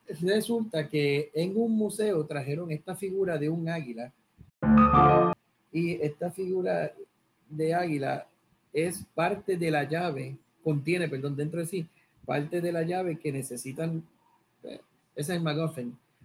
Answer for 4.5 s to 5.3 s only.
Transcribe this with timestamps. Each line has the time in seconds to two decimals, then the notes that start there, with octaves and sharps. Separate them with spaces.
4.62 D2
4.77 D#6
4.93 D3 F3 D6
5.09 D#5